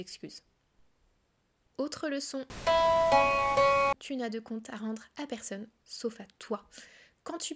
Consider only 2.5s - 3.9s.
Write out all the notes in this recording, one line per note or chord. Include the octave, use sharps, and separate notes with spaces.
E4
C#4
C#4